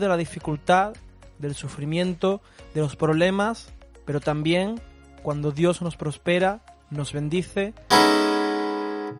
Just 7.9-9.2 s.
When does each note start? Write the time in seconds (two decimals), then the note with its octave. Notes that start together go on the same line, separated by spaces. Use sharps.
7.91 G#3 B3 C#4 D#4 E4 A4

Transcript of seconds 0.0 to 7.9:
de la dificultad, del sufrimiento, de los problemas, pero también cuando Dios nos prospera, nos bendice